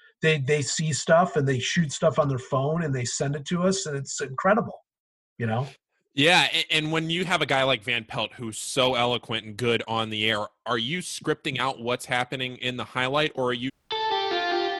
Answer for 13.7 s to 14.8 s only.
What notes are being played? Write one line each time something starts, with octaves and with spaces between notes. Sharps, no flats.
A4
G4
F4
G4